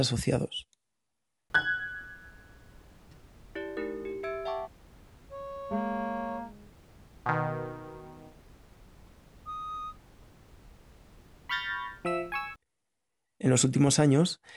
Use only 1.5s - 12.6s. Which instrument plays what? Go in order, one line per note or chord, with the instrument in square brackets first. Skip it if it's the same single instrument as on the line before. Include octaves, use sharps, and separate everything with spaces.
[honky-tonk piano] F#6 G#6
[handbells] E4 G4 D5
A3 D#4 E4 G4 A#4
G4
G4 E5 E6 G#6 D7
E5 F#5 G5 A5 C#6 D6
[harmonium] C#5
[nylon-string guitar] G#3 [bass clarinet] A#3
[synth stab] B2 D#3
[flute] D#6
[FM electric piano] B5 C#6 F6 G6 A6 A#6
F3 E5 E6
G#5 C#6 E6